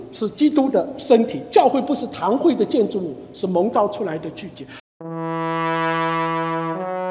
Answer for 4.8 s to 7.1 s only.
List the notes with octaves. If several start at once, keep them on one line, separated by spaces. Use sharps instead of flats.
E3
F#3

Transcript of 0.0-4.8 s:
是基督的身体。教会不是堂会的建筑物，是蒙造出来的聚集。